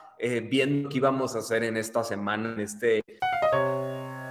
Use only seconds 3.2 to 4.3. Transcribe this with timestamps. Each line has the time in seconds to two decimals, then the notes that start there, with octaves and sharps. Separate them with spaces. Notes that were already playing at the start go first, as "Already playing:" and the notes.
3.22 F#5
3.33 F5
3.42 D#5
3.52 C3 C#5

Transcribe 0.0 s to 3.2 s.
eh, viendo qué íbamos a hacer en esta semana, en este,